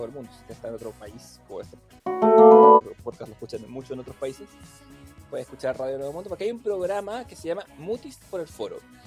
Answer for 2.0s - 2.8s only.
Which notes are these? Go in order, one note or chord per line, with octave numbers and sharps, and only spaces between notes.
F#4
A3
A#3
B4
D4